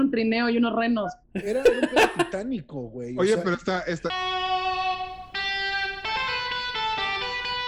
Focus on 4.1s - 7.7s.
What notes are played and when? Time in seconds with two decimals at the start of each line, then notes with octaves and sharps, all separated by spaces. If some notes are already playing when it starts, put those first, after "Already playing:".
Already playing: F#4
5.35 G4
6.05 A4
6.17 C5
6.28 B4
6.52 B4
6.75 A4
6.98 G4
7.22 B4
7.45 B4